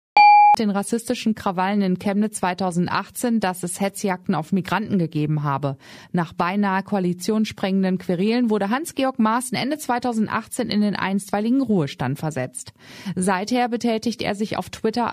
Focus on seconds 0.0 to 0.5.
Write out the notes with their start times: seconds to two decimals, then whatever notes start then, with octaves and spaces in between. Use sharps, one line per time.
0.17 G#5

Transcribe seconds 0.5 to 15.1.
den rassistischen Krawallen in Chemnitz 2018, dass es Hetzjagden auf Migranten gegeben habe. Nach beinahe koalitionssprengenden Querelen wurde Hans-Georg Maaßen Ende 2018 in den einstweiligen Ruhestand versetzt. Seither betätigt er sich auf Twitter